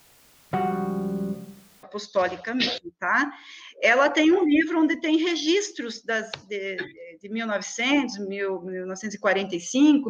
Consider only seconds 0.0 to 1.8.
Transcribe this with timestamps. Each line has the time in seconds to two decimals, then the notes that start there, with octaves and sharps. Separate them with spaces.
0.53 C#2 F3 G3 F#4 F#5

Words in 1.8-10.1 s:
apostólica mesmo, tá? Ela tem um livro onde tem registros das, de, de 1900, 1945,